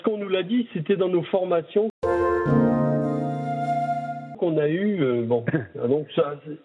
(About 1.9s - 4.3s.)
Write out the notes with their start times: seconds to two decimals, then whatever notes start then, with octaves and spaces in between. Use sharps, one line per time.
2.03 F4 A4 A#4 C5
2.46 D3 A#3 C4 D#4
3.02 F5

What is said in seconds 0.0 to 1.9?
qu'on nous l'a dit, c'était dans nos formations